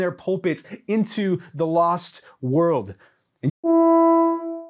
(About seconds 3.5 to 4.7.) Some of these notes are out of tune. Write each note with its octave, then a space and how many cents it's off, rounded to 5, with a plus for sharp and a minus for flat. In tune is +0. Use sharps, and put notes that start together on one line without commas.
E4 +10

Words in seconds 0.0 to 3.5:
their pulpits into the lost world. And